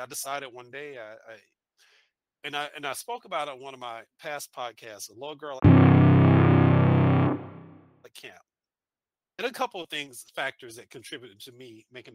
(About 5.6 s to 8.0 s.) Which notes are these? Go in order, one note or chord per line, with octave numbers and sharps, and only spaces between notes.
G2 C3 E3 C4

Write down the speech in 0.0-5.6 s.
I decided one day I, I and I and I spoke about it on one of my past podcasts, a little girl